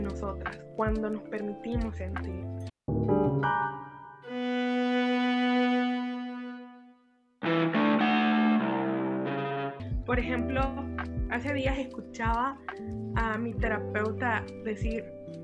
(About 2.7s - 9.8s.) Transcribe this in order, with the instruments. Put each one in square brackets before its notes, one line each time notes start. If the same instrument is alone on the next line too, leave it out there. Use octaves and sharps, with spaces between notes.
[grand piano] D1 D#3
D3 G3 G#4
C#3
G#5 A#5 B5 D6 F#6 G6
[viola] B3 B4
[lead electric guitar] C2 E3
D3 A3
A3 F#5
C2
C#3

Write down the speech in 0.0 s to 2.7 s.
nosotras cuando nos permitimos sentir.